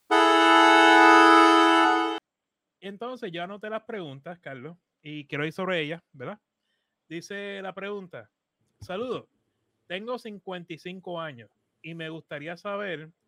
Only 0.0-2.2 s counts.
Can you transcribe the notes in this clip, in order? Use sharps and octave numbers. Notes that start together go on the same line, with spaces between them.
E4 G#4 A4 F#5